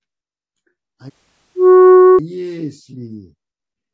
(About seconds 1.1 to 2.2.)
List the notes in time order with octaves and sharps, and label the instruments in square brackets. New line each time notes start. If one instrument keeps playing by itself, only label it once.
[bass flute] F#4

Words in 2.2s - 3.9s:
если